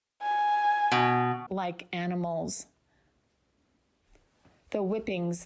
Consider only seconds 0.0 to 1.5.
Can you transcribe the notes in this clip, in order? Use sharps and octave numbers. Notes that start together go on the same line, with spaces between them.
G#5
B2